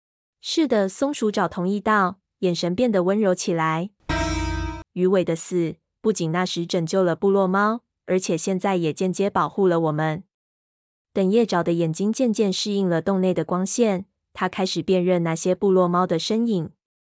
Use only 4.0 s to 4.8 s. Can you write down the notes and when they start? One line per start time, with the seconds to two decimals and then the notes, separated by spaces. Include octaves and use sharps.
4.09 A#1 F2 D#3 D#4 E4